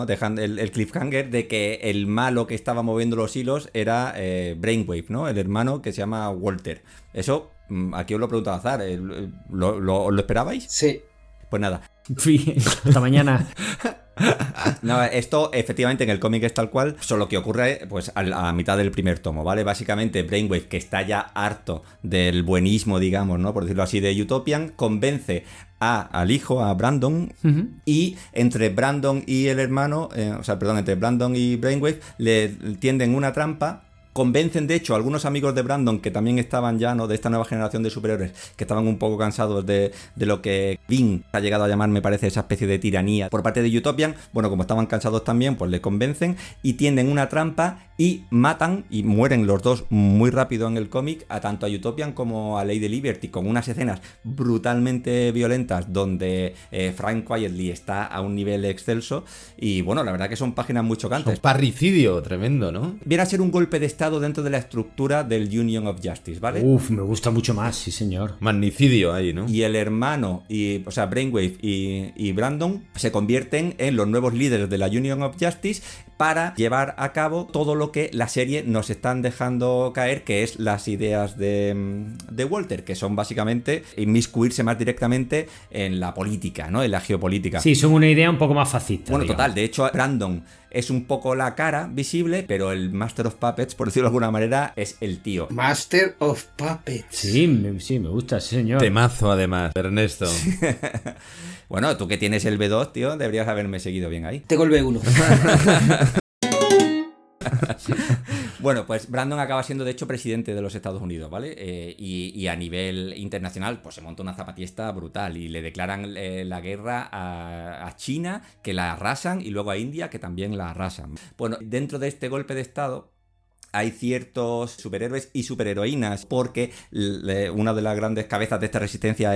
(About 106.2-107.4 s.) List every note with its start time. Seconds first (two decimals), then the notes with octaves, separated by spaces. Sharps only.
106.43 B3
106.52 C#5
106.61 G#4
106.70 G4
106.80 D#4